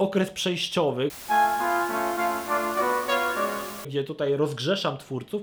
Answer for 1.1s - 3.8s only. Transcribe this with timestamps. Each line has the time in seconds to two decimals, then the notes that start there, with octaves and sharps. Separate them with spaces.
1.28 A3 F4 G#5
1.58 B3 F4
1.87 A3 C#4 F4
2.17 A3 C#4 F4 F5
2.46 A3 D4 F4 D5
2.76 B3 F#4 D5
3.05 B3 F4 C#5
3.35 G#3 C#4 F#4 D5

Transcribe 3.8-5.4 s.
gdzie tutaj rozgrzeszam twórców,